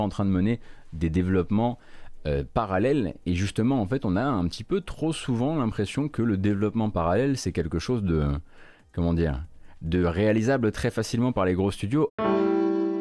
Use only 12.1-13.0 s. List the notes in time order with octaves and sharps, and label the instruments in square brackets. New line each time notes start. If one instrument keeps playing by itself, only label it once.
[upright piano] A3
[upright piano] G3 [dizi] E4